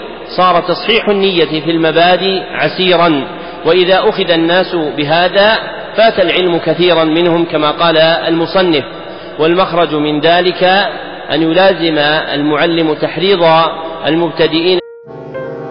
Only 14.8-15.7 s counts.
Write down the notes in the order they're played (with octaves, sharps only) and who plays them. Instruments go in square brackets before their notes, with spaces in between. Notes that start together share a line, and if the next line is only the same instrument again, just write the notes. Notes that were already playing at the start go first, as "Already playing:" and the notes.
Already playing: [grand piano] A#4
[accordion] D2 C3 D#3 A3
[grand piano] C5
A#4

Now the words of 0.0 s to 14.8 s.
صار تصحيح النية في المبادئ عسيرا وإذا أخذ الناس بهذا فات العلم كثيرا منهم كما قال المصنف. والمخرج من ذلك أن يلازم المعلم تحريض المبتدئين